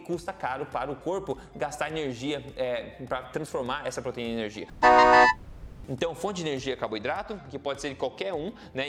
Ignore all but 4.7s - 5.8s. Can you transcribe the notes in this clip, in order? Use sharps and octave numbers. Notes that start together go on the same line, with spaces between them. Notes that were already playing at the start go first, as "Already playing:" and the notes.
B3 D#4 F#4 A5 B5
A#5 C6
A5 B5